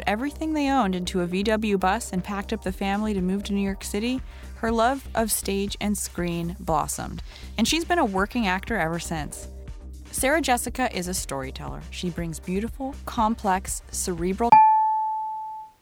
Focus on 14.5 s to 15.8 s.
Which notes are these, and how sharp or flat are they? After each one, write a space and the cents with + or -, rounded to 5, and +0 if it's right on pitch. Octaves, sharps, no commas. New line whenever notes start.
A5 -15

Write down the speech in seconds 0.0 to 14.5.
everything they owned into a VW bus and packed up the family to move to New York City, her love of stage and screen blossomed, and she's been a working actor ever since. Sarah Jessica is a storyteller. She brings beautiful, complex, cerebral